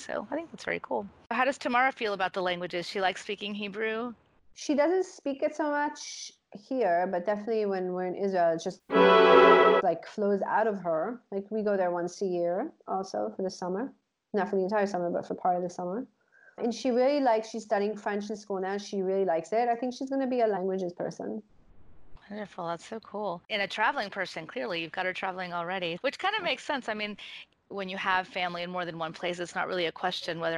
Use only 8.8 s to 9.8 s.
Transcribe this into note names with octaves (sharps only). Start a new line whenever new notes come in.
F#3 C#4 G4 A4 B4 E5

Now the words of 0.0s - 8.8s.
So I think that's very cool. How does Tamara feel about the languages? She likes speaking Hebrew? She doesn't speak it so much here, but definitely when we're in Israel, it just